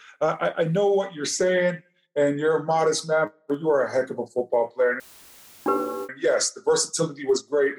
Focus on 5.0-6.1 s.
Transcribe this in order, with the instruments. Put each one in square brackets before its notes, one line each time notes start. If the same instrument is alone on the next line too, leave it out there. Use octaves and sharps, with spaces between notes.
[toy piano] D4 G4 B4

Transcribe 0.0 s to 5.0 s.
uh, I, I know what you're saying and you're a modest man, but you are a heck of a football player.